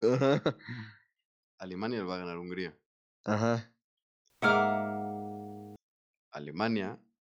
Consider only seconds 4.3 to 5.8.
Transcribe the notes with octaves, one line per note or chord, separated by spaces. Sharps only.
G#2 A#3 E5 F#5 D6 F6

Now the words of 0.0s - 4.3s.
Ajá. Alemania va a ganar Hungría. Ajá.